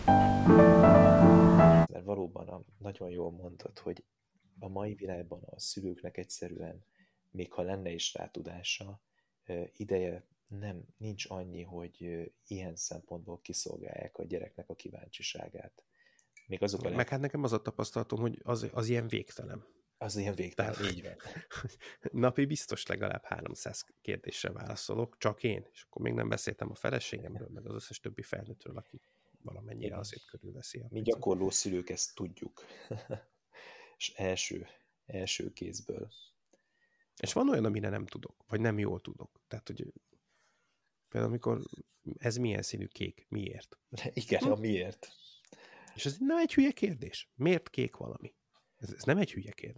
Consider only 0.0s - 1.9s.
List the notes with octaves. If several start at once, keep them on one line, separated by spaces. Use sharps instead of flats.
G1 G5
F2 E3 A3
D5
G1 E5
D5
E5
F2 E3 A3
E2 E5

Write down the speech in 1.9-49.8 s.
mert valóban a, nagyon jól mondod, hogy a mai világban a szülőknek egyszerűen, még ha lenne is rá tudása, ideje nem, nincs annyi, hogy ilyen szempontból kiszolgálják a gyereknek a kíváncsiságát. Még azok a Meg hát nekem az a tapasztalatom, hogy az, az ilyen végtelen. Az ilyen végtelen, Tehát, így van. Napi biztos legalább 300 kérdésre válaszolok, csak én, és akkor még nem beszéltem a feleségemről, meg az összes többi felnőttről, aki valamennyire azért körülveszi. Mi gyakorló szülők ezt tudjuk. és első, első kézből. És van olyan, amire nem tudok, vagy nem jól tudok. Tehát, hogy például amikor ez milyen színű kék, miért? Igen, hm? a miért. És ez nem egy hülye kérdés. Miért kék valami? Ez, ez nem egy hülye kérdés.